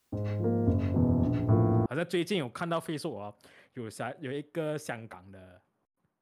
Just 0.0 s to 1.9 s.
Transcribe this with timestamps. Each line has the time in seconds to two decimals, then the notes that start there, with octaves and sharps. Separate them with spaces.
0.12 G#2
0.40 F3 A#3
0.67 F#1
0.94 E2 B2
1.21 A#1
1.49 A2 F3 A#3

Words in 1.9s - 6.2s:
好像最近有看到 Facebook 啊，有啥有一个香港的